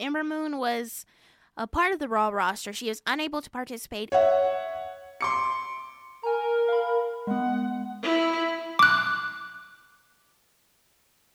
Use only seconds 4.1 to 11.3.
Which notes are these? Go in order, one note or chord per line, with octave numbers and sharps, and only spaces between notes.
C#5 E5 F#5
C6 D6 C#7
A#4 G#5 A#5
F5 B5
G#3 B3 F#5
E4
D6 F#6